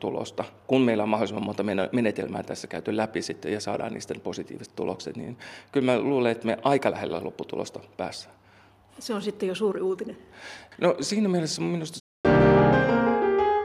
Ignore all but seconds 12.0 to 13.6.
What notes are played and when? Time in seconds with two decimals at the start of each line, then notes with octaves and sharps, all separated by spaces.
12.25 C2 C3 D#3 A#3 D4 G4
12.40 G4
12.57 G#4
12.73 C4 C5
12.89 A#3 A#4
13.06 G#4
13.22 G4
13.38 G#4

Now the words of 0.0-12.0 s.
tulosta, kun meillä on mahdollisimman monta menetelmää tässä käyty läpi sitten ja saadaan niistä positiiviset tulokset, niin kyllä mä luulen, että me aika lähellä lopputulosta päässä. Se on sitten jo suuri uutinen. No siinä mielessä minusta